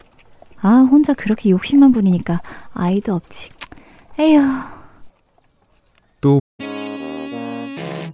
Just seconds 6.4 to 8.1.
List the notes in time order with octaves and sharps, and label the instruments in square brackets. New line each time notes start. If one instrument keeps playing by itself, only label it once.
[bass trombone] G#2 [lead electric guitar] C#4
[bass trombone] D#2
A#2
[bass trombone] C#2 [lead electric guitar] E3 F3